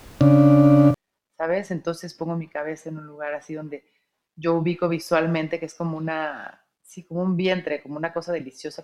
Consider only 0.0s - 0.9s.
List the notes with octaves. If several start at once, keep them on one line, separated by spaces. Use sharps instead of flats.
C#3 D4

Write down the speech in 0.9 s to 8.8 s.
¿Sabes? Entonces pongo mi cabeza en un lugar así donde yo ubico visualmente que es como una sí, como un vientre, como una cosa deliciosa